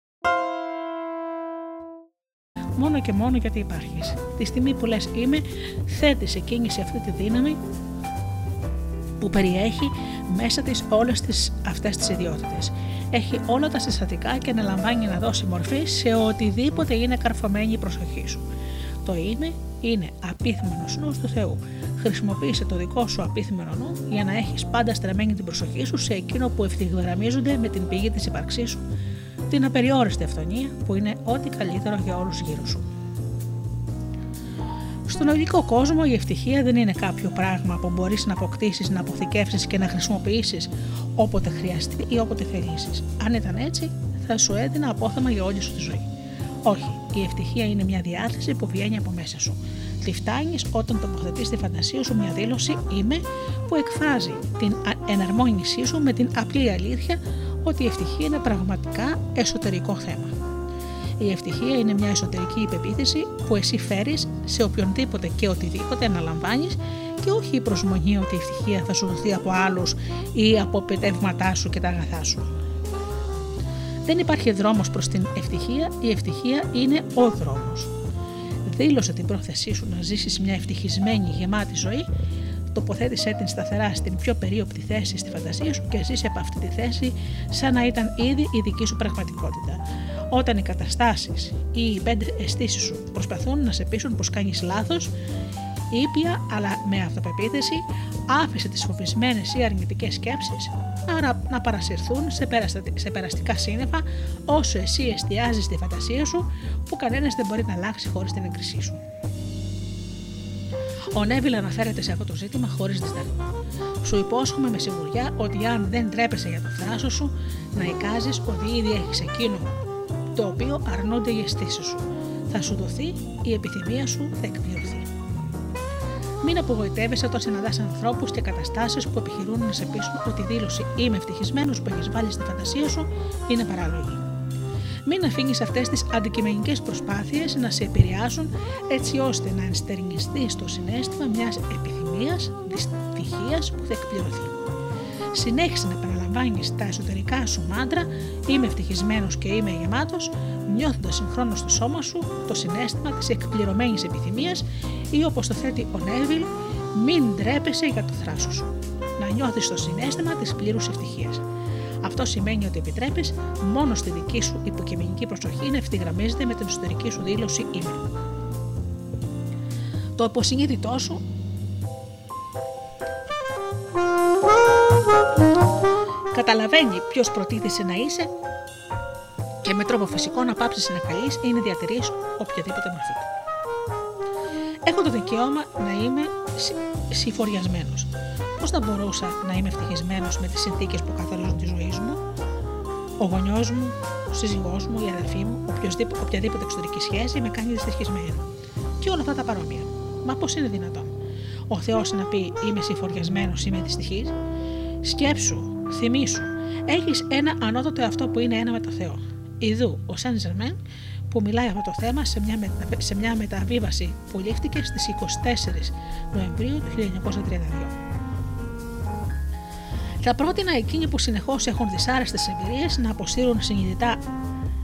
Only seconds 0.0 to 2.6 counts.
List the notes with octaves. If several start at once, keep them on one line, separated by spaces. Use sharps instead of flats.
E4 C5 F5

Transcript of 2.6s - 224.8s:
μόνο και μόνο γιατί υπάρχεις. Τη στιγμή που λες είμαι, θέτεις σε κίνηση αυτή τη δύναμη που περιέχει μέσα της όλες τις, αυτές τις ιδιότητες. Έχει όλα τα συστατικά και αναλαμβάνει να δώσει μορφή σε οτιδήποτε είναι καρφωμένη η προσοχή σου. Το είμαι είναι απίθμενος νους του Θεού. Χρησιμοποίησε το δικό σου απίθμενο νου για να έχεις πάντα στραμμένη την προσοχή σου σε εκείνο που ευθυγραμμίζονται με την πηγή της ύπαρξής σου, την απεριόριστη αυθονία που είναι ό,τι καλύτερο για όλους γύρω σου. Στον ολικό κόσμο η ευτυχία δεν είναι κάποιο πράγμα που μπορείς να αποκτήσεις, να αποθηκεύσεις και να χρησιμοποιήσεις όποτε χρειαστεί ή όποτε θελήσεις. Αν ήταν έτσι θα σου έδινα απόθεμα για όλη σου τη ζωή. Όχι, η ευτυχία είναι μια διάθεση που βγαίνει από μέσα σου. Τη φτάνεις όταν τοποθετείς στη φαντασία σου μια δήλωση είμαι που εκφράζει την α- εναρμόνισή σου με την απλή αλήθεια ότι η ευτυχία είναι πραγματικά εσωτερικό θέμα. Η ευτυχία είναι μια εσωτερική υπεποίθηση που εσύ φέρεις σε οποιονδήποτε και οτιδήποτε αναλαμβάνεις και όχι η προσμονή ότι η ευτυχία θα σου δοθεί από άλλους ή από πετεύματά σου και τα αγαθά σου. Δεν υπάρχει δρόμος προς την ευτυχία, η ευτυχία είναι ο δρόμος. Δήλωσε την πρόθεσή σου να ζήσεις μια ευτυχισμένη γεμάτη ζωή, τοποθέτησέ την σταθερά στην πιο περίοπτη θέση στη φαντασία σου και ζήσε από αυτή τη θέση σαν να ήταν ήδη η δική σου πραγματικότητα. Όταν οι καταστάσεις ή οι πέντε αισθήσεις σου προσπαθούν να σε πείσουν πως κάνεις λάθος, ήπια αλλά με αυτοπεποίθηση άφησε τις φοβισμένες ή αρνητικές σκέψεις άρα να παρασυρθούν σε, περαστα- σε περαστικά σύννεφα όσο εσύ εστιάζεις τη φαντασία σου που κανένας δεν μπορεί να αλλάξει χωρίς την έγκρισή σου. Ο Νέβιλ αναφέρεται σε αυτό το ζήτημα χωρίς δισταγμό. Σου υπόσχομαι με σιγουριά ότι αν δεν τρέπεσαι για το θράσος σου, να εικάζεις ότι ήδη έχεις εκείνο το οποίο αρνούνται οι αισθήσεις σου. Θα σου δοθεί, η επιθυμία σου θα εκπληρωθεί. Μην απογοητεύεσαι όταν συναντάς ανθρώπους και καταστάσεις που επιχειρούν να σε πείσουν ότι η δήλωση Είμαι ευτυχισμένος που έχεις βάλει στη φαντασία σου είναι παράλογη. Μην αφήνεις αυτές τις αντικειμενικές προσπάθειες να σε επηρεάσουν έτσι ώστε να ενστερνιστείς στο συνέστημα μιας επιθυμίας, δυστυχίας που θα εκπληρωθεί. Συνέχισε να επαναλαμβάνει τα εσωτερικά σου μάντρα Είμαι ευτυχισμένος και είμαι γεμάτος, νιώθοντας συγχρόνως στο σώμα σου το συνέστημα της εκπληρωμένης επιθυμίας ή όπως το θέτει ο Νέβιλ, μην ντρέπεσαι για το θράσο σου. Να νιώθεις το συνέστημα της πλήρους ευτυχίας. Αυτό σημαίνει ότι επιτρέπεις μόνο στη δική σου υποκειμενική προσοχή να ευθυγραμμίζεται με την εσωτερική σου δήλωση Είμαι. Το υποσυνείδητό σου καταλαβαίνει ποιος προτίθεσαι να είσαι και με τρόπο φυσικό να πάψεις να καλεί ή να διατηρείς οποιαδήποτε μορφή. Έχω το δικαίωμα να είμαι συμφοριασμένος. Πώς θα μπορούσα να είμαι ευτυχισμένος με τις συνθήκες που καθορίζουν τη ζωή μου, ο γονιός μου, ο σύζυγός μου, η αδερφή μου, οποιοδήποτε, οποιαδήποτε εξωτερική σχέση με κάνει δυστυχισμένο. Και όλα αυτά τα παρόμοια. Μα πώς είναι δυνατόν; Ο Θεός να πει Είμαι συμφοριασμένος, είμαι δυστυχής. Σκέψου, θυμήσου. Έχεις ένα ανώτατο εαυτό που είναι ένα με το Θεό. Ιδού, ο Σαν Ζερμέν, που μιλάει αυτό το θέμα σε μια, μετα- σε μια μεταβίβαση που λήφθηκε στις 24 Νοεμβρίου του 1932. Θα πρότεινα εκείνοι που συνεχώς έχουν δυσάρεστες εμπειρίες να αποσύρουν συνειδητά